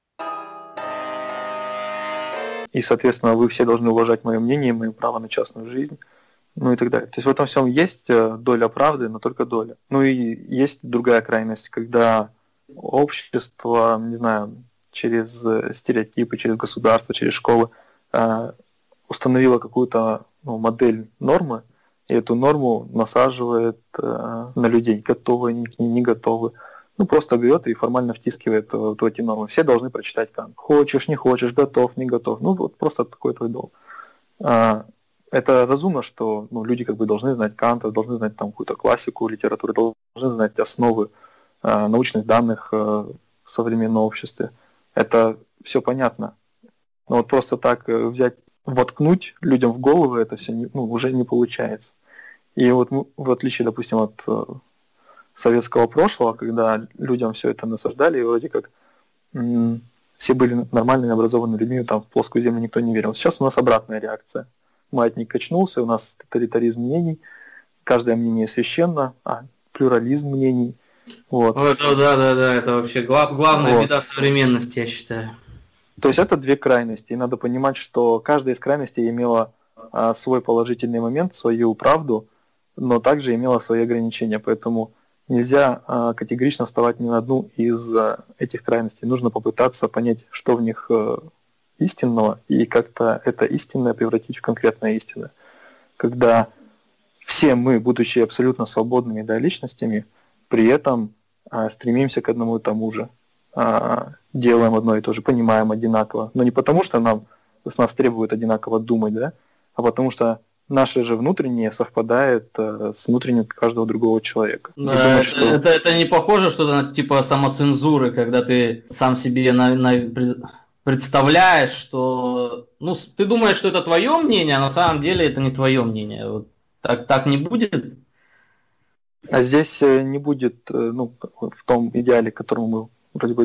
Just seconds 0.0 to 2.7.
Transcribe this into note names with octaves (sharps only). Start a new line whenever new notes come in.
E3 G3 G#4
G#2 C3 G3 A4 D#5
B2
F#3 A#3 A4 C5